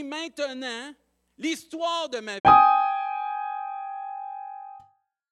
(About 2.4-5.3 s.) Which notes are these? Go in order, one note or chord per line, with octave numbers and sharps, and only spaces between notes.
G5 G#5 D#6